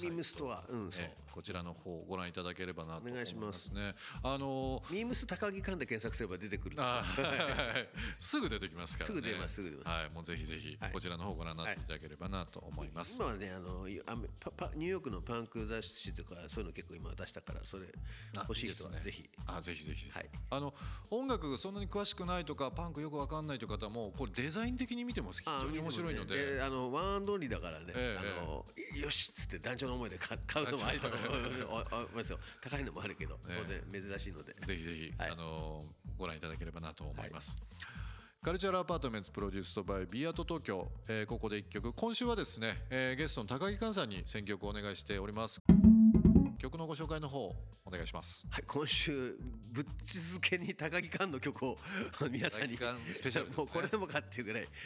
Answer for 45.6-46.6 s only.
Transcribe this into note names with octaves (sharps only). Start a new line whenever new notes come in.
G#3
A3
G#3
A3
C#4